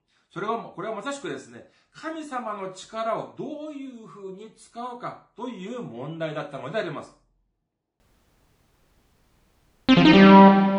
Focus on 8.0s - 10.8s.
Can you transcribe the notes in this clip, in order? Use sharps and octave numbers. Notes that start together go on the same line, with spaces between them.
C4
F3
D#4
G3